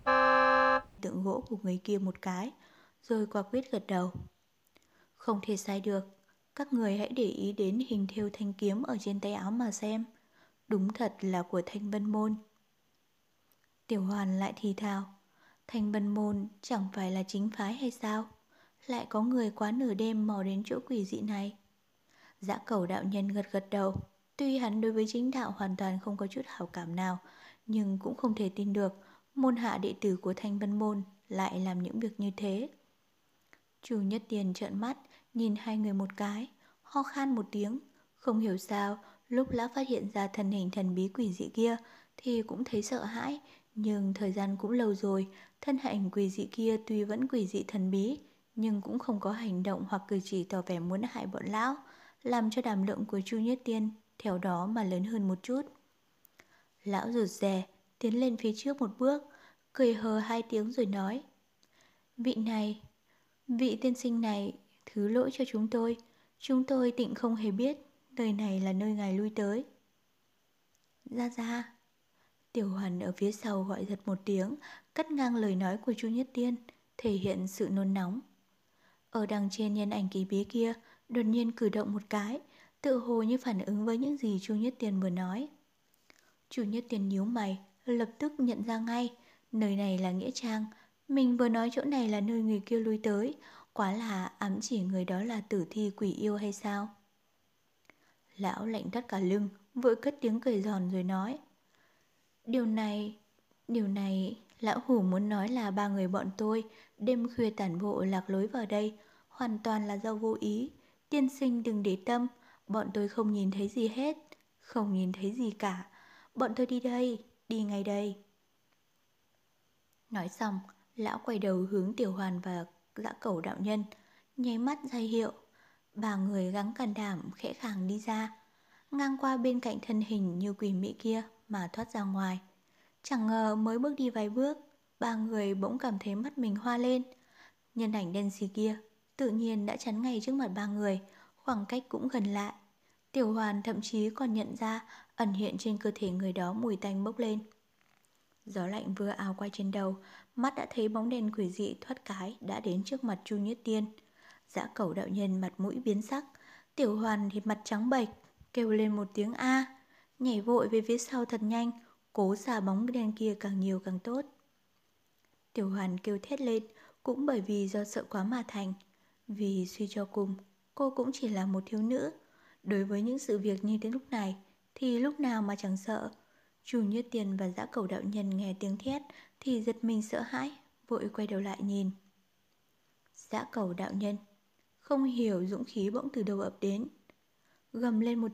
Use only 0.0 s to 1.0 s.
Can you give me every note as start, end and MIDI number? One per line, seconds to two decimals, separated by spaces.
0.07 0.77 60
0.07 0.77 74
0.07 0.77 80
0.07 0.77 88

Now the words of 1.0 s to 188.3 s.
tượng gỗ của người kia một cái, rồi quả quyết gật đầu. Không thể sai được, các người hãy để ý đến hình thêu thanh kiếm ở trên tay áo mà xem. Đúng thật là của Thanh Vân Môn. Tiểu Hoàn lại thì thào. Thanh Vân Môn chẳng phải là chính phái hay sao? Lại có người quá nửa đêm mò đến chỗ quỷ dị này. Dã cầu đạo nhân gật gật đầu. Tuy hắn đối với chính đạo hoàn toàn không có chút hảo cảm nào, nhưng cũng không thể tin được môn hạ đệ tử của Thanh Vân Môn lại làm những việc như thế. Chủ nhất tiền trợn mắt, nhìn hai người một cái, ho khan một tiếng. Không hiểu sao, lúc lão phát hiện ra thân hình thần bí quỷ dị kia thì cũng thấy sợ hãi, nhưng thời gian cũng lâu rồi, thân hạnh quỷ dị kia tuy vẫn quỷ dị thần bí, nhưng cũng không có hành động hoặc cử chỉ tỏ vẻ muốn hại bọn lão, làm cho đàm lượng của Chu Nhất Tiên theo đó mà lớn hơn một chút. Lão rụt rè, tiến lên phía trước một bước, cười hờ hai tiếng rồi nói. Vị này, vị tiên sinh này, thứ lỗi cho chúng tôi, chúng tôi tịnh không hề biết nơi này là nơi ngài lui tới. Ra ra, Tiểu Hoàn ở phía sau gọi giật một tiếng, cắt ngang lời nói của Chu Nhất Tiên, thể hiện sự nôn nóng. Ở đằng trên nhân ảnh kỳ bí kia, đột nhiên cử động một cái, tự hồ như phản ứng với những gì Chu Nhất Tiên vừa nói. Chu Nhất Tiên nhíu mày, lập tức nhận ra ngay, nơi này là Nghĩa Trang, mình vừa nói chỗ này là nơi người kia lui tới, quá là ám chỉ người đó là tử thi quỷ yêu hay sao? Lão lạnh thắt cả lưng, vội cất tiếng cười giòn rồi nói. Điều này, điều này, lão hủ muốn nói là ba người bọn tôi đêm khuya tản bộ lạc lối vào đây, hoàn toàn là do vô ý. Tiên sinh đừng để tâm, bọn tôi không nhìn thấy gì hết, không nhìn thấy gì cả. Bọn tôi đi đây, đi ngay đây. Nói xong, lão quay đầu hướng tiểu hoàn và dã cẩu đạo nhân, nháy mắt ra hiệu. Ba người gắng can đảm khẽ khàng đi ra, ngang qua bên cạnh thân hình như quỷ mị kia mà thoát ra ngoài. Chẳng ngờ mới bước đi vài bước, ba người bỗng cảm thấy mắt mình hoa lên. Nhân ảnh đen xì kia tự nhiên đã chắn ngay trước mặt ba người, khoảng cách cũng gần lại. Tiểu hoàn thậm chí còn nhận ra ẩn hiện trên cơ thể người đó mùi tanh bốc lên. Gió lạnh vừa ào qua trên đầu, mắt đã thấy bóng đèn quỷ dị thoát cái đã đến trước mặt Chu Nhất Tiên. Dã cẩu đạo nhân mặt mũi biến sắc, tiểu hoàn thì mặt trắng bệch, kêu lên một tiếng A nhảy vội về phía sau thật nhanh, cố xả bóng đen kia càng nhiều càng tốt. Tiểu hoàn kêu thét lên, cũng bởi vì do sợ quá mà thành. Vì suy cho cùng, cô cũng chỉ là một thiếu nữ. Đối với những sự việc như đến lúc này, thì lúc nào mà chẳng sợ. Chủ như tiền và dã cầu đạo nhân nghe tiếng thét thì giật mình sợ hãi, vội quay đầu lại nhìn. Dã cầu đạo nhân, không hiểu dũng khí bỗng từ đầu ập đến. Gầm lên một